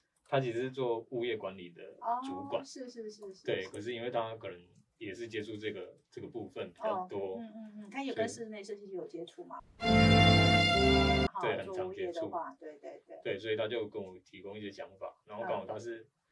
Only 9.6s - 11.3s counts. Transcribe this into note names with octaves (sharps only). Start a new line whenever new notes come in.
A1 G2 E3 A3 C4 F5
D2 C3 G3